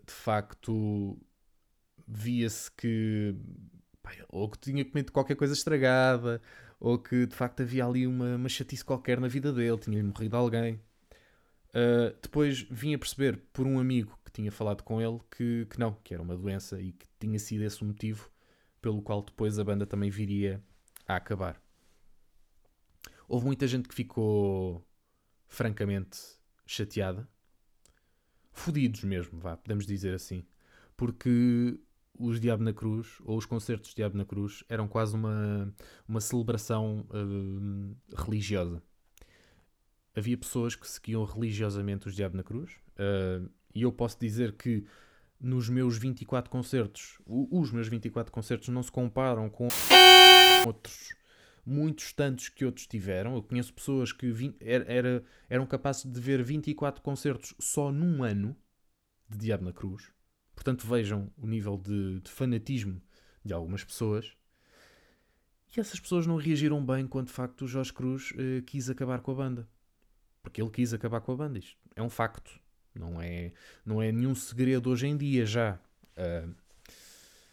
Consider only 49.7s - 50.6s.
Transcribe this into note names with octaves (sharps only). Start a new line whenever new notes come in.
F#4 G5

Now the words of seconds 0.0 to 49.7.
de facto, via-se que pá, ou que tinha comido qualquer coisa estragada, ou que de facto havia ali uma, uma chatice qualquer na vida dele, tinha-lhe morrido alguém. Uh, depois vim a perceber por um amigo que tinha falado com ele que, que não, que era uma doença e que tinha sido esse o motivo pelo qual depois a banda também viria a acabar. Houve muita gente que ficou francamente chateada, fodidos mesmo, vá, podemos dizer assim, porque os Diabo na Cruz, ou os concertos de Diabo na Cruz, eram quase uma, uma celebração uh, religiosa. Havia pessoas que seguiam religiosamente os Diabo na Cruz, uh, e eu posso dizer que nos meus 24 concertos, os meus 24 concertos não se comparam com